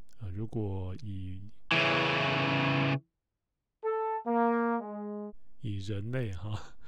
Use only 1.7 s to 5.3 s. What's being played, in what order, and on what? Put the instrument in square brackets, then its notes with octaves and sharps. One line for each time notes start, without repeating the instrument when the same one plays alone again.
[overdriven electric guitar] C#3 E3
[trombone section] A4
A#3
G#3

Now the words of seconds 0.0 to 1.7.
呃，如果以